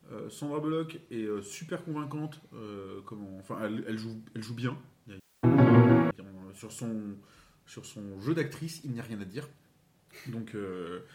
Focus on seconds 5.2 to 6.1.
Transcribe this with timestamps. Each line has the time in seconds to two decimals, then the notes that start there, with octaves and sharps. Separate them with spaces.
5.43 B2 E3
5.52 C#3
5.58 B2 C#4
5.67 A#2
5.74 B2 A#3
5.89 E3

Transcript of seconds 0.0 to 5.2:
Sandra Bullock est super convaincante. comment, enfin, elle, elle joue, elle joue bien.